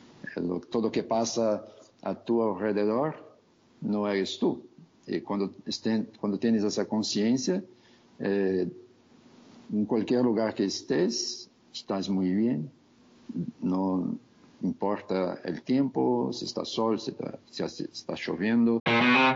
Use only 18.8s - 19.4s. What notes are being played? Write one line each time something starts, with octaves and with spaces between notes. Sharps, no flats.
A#2
B2
C3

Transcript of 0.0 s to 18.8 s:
Todo lo que pasa a tu alrededor no eres tú. Y cuando, cuando tienes esa conciencia, eh, en cualquier lugar que estés, estás muy bien. No, importa el tiempo, si está sol, si está, si está